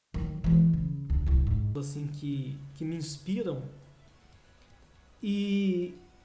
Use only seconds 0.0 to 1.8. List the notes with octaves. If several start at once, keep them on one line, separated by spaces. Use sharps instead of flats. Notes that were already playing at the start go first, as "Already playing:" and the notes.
D#3 F#3
E3 G#3
C#3
D2 D3
D1 C2
G#2